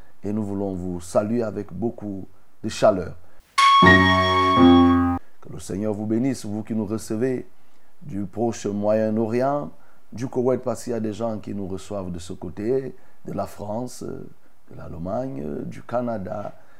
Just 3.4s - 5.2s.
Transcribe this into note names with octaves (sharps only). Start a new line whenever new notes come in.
C#6
F#2 A#6
F2